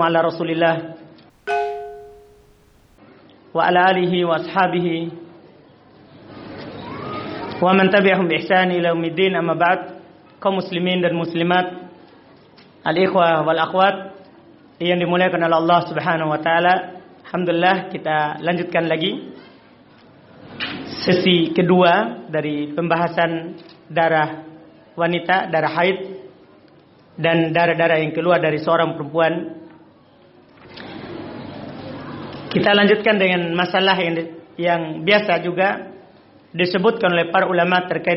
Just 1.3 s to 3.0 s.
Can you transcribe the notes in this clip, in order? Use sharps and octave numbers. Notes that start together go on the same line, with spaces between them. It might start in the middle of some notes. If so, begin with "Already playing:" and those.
G#4 F5 G#5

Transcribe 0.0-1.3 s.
على رسول الله